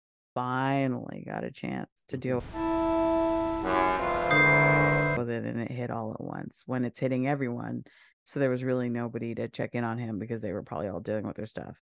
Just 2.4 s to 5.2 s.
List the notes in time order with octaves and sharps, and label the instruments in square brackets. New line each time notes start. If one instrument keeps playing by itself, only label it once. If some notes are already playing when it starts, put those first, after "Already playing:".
[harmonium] E4 E5 A5
[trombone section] F#2 [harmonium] E4 G4 F#5
[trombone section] G#1 F2 F4 [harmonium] B4 C5 E5
[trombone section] E2 G#2 D#3 [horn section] D3 [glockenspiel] D#6 G6 C7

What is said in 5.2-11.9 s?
with it and it hit all at once when it's hitting everyone. So there was really nobody to check in on him because they were probably all dealing with their stuff.